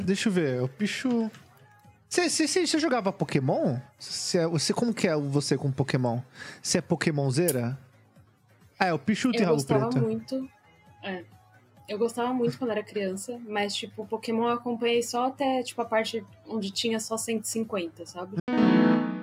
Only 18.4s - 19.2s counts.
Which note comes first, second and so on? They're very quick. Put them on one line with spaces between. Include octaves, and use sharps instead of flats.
B3 D#4 A3 F#3 E3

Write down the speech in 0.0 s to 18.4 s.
Deixa eu ver, é o Pichu. Você, você, você- você jogava Pokémon? Você, é- você, como que é você com Pokémon? Você é Pokémonzeira? Ah, é o Pichu tem eu rabo gostava preto. muito. É. Eu gostava muito quando era criança, mas, tipo, Pokémon eu acompanhei só até, tipo, a parte onde tinha só 150, sabe?